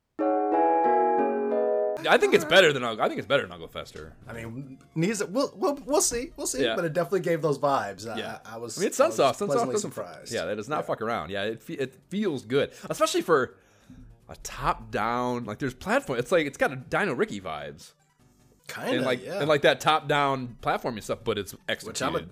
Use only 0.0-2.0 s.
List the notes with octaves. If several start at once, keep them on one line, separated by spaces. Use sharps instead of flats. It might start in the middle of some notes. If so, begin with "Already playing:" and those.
D#4 G#4 C#5 F#5
E4 B4 E5 G#5
B3 F#4 A#4 E5 G#5
A#3 C#4 G#4 C#5
G#4 B4 D#5 F#5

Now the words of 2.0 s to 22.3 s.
I think it's better than Uncle- I think it's better than Uncle Fester. I mean, needs we'll, we'll we'll see, we'll see. Yeah. But it definitely gave those vibes. Yeah, I, I was. I mean, it's Sunsoft. Sunsoft doesn't. surprised. Yeah, that does not fuck around. Yeah, it it feels good, especially for a top down. Like there's platform. It's like it's got a Dino Riki vibes, kind of like yeah. and like that top down platforming stuff, but it's which I'm executed.